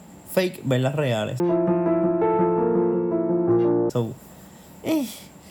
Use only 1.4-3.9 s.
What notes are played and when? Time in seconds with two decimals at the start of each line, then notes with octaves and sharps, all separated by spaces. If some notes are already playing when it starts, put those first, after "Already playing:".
Already playing: F3
1.49 E4
1.67 F3
1.86 E4
2.03 F3
2.21 A4
2.39 F3
2.58 A#3
2.75 F3
2.93 F3
3.11 E4
3.29 F3
3.47 A#2
3.64 D4